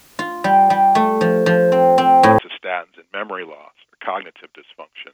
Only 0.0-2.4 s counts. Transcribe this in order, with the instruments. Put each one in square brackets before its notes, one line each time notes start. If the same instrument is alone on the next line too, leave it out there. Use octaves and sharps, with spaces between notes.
[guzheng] F4
G3
G3
A3
F3
F3
C4
C4
A2